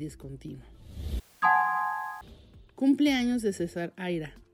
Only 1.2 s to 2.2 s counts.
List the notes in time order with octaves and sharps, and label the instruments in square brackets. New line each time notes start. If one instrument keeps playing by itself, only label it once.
[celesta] F#5 G#5 A5 C6 D#6 G#6